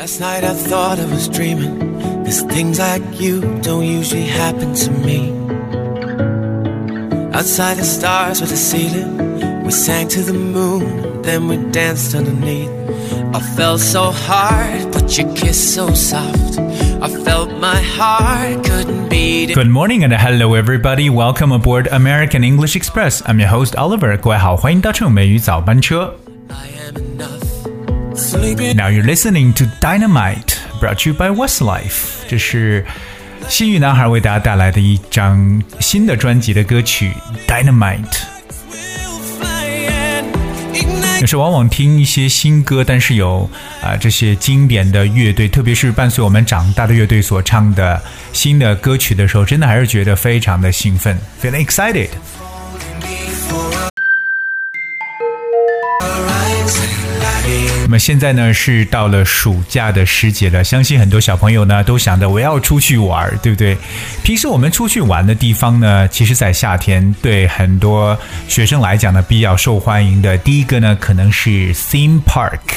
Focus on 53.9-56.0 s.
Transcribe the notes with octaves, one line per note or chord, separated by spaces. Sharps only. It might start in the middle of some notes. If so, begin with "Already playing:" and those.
G6
C7
A5
A#4
F5
A6
B5